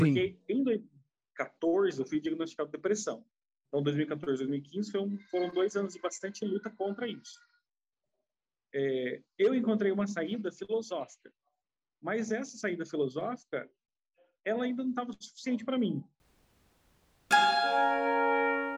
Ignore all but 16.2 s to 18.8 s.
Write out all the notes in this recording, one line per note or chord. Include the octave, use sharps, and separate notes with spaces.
F5 G#5
C#4 A#4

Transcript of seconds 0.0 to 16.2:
Porque em, 2014 eu fui diagnosticado de depressão. Então, 2014 2015 foram, foram dois anos de bastante luta contra isso. É, eu encontrei uma saída filosófica, mas essa saída filosófica, ela ainda não estava suficiente para mim.